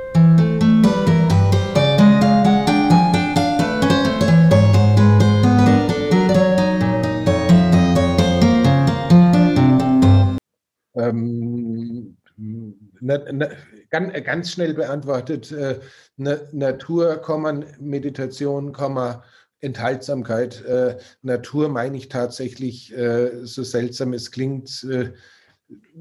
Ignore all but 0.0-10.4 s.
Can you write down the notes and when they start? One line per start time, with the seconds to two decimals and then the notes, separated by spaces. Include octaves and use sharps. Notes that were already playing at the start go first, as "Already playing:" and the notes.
Already playing: C5
0.15 E3
0.38 A3
0.61 A3
0.84 G3 B4
1.07 E3 A#4
1.30 G2 B4
1.52 G3 C5
1.75 C#3 D5
1.98 G#3 D#5
2.21 C#3 F5
2.45 G#3 F#5
2.67 D4 G5
2.90 F3 G#5
3.14 D4 G5
3.36 D4 F5
3.59 A3 B4
3.82 C#4
3.90 C5
4.05 A3
4.21 C#5
4.28 E3
4.51 G#2 C#5
4.73 G#2 C5
4.97 G#3 B4
5.20 G#2 C5
5.43 B3
5.58 B4
5.66 D4 A#4
5.89 D4 A4
6.11 F#3 A#4
6.29 D5
6.34 F#3 C#5
6.58 D#4
6.81 A#2
7.03 D#4
7.26 F2 C#5
7.49 F3 E5
7.72 F2 D#5
7.95 F2 C#5
8.18 F3 C5
8.42 A#3
8.64 C#3
8.87 A#3
9.10 F3
9.33 D4
9.56 C3
9.80 C3
10.02 G2 C5